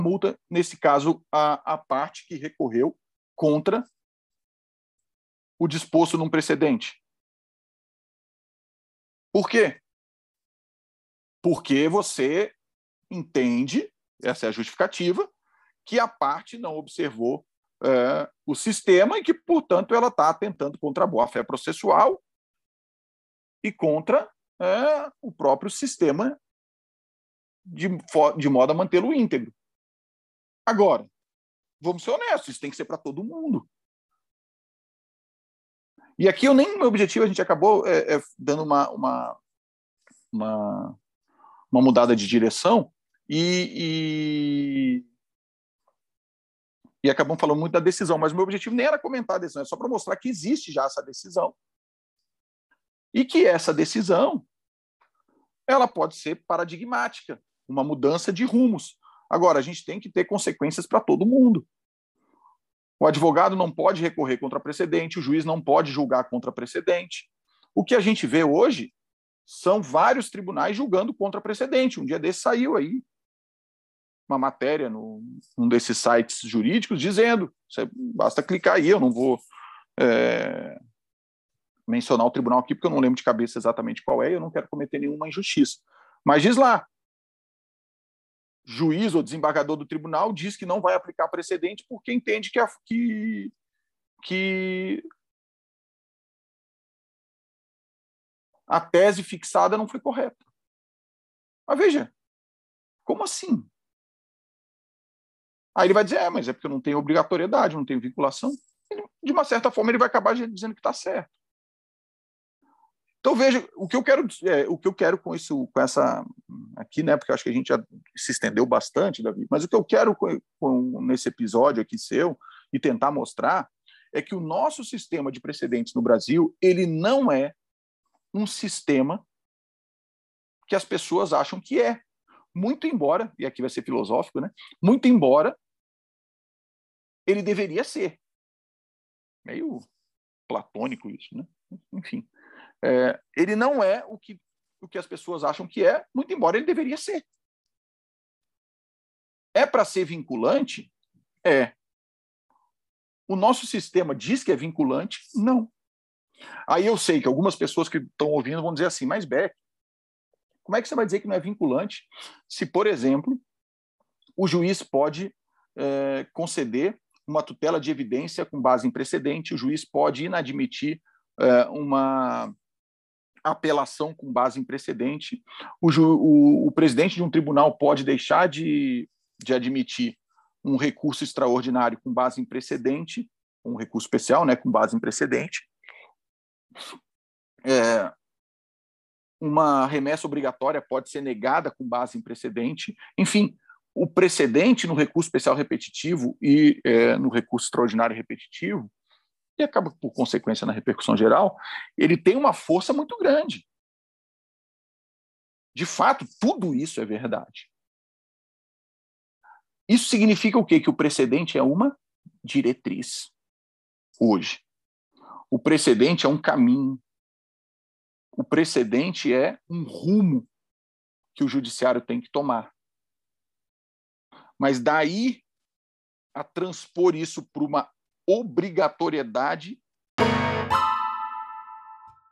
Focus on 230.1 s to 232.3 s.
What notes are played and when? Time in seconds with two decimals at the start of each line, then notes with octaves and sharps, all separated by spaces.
230.18 G1 B2 A3 A#4
230.70 A5 B5 C6 D#6 E6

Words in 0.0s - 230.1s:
multa, nesse caso, a, a parte que recorreu contra o disposto num precedente? Por quê? Porque você entende, essa é a justificativa, que a parte não observou é, o sistema e que, portanto, ela está atentando contra a boa-fé processual e contra é, o próprio sistema de, de modo a mantê-lo íntegro. Agora, vamos ser honestos, isso tem que ser para todo mundo. E aqui eu nem meu objetivo, a gente acabou é, é, dando uma, uma, uma, uma, mudada de direção e, e, e acabamos falando muito da decisão, mas o meu objetivo nem era comentar a decisão, é só para mostrar que existe já essa decisão. E que essa decisão ela pode ser paradigmática, uma mudança de rumos. Agora, a gente tem que ter consequências para todo mundo. O advogado não pode recorrer contra precedente, o juiz não pode julgar contra precedente. O que a gente vê hoje são vários tribunais julgando contra precedente. Um dia desse saiu aí uma matéria no, num desses sites jurídicos dizendo, basta clicar aí, eu não vou é, mencionar o tribunal aqui porque eu não lembro de cabeça exatamente qual é, eu não quero cometer nenhuma injustiça. Mas diz lá, juiz ou desembargador do tribunal diz que não vai aplicar precedente porque entende que, a, que, que a tese fixada não foi correta. Mas veja, como assim? Aí ele vai dizer, é, mas é porque não tem obrigatoriedade, não tem vinculação. de uma certa forma, ele vai acabar dizendo que está certo. Então veja o que eu quero, é, o que eu quero com isso, com essa aqui, né? Porque acho que a gente já se estendeu bastante, Davi. Mas o que eu quero com, com, nesse episódio aqui seu e tentar mostrar é que o nosso sistema de precedentes no Brasil ele não é um sistema que as pessoas acham que é. Muito embora, e aqui vai ser filosófico, né? Muito embora ele deveria ser. Meio platônico isso, né? Enfim. É, ele não é o que, o que as pessoas acham que é, muito embora ele deveria ser. É para ser vinculante? É. O nosso sistema diz que é vinculante? Não. Aí eu sei que algumas pessoas que estão ouvindo vão dizer assim, mas Beck, como é que você vai dizer que não é vinculante se, por exemplo, o juiz pode é, conceder uma tutela de evidência com base em precedente, o juiz pode inadmitir é, uma apelação com base em precedente. O, o, o presidente de um tribunal pode deixar de, de admitir um recurso extraordinário com base em precedente, um recurso especial, né, com base em precedente. É, uma remessa obrigatória pode ser negada com base em precedente. Enfim, o precedente no recurso especial repetitivo e é, no recurso extraordinário repetitivo e acaba, por consequência, na repercussão geral, ele tem uma força muito grande. De fato, tudo isso é verdade. Isso significa o quê? Que o precedente é uma diretriz. Hoje. O precedente é um caminho. O precedente é um rumo que o judiciário tem que tomar. Mas daí a transpor isso para uma obrigatoriedade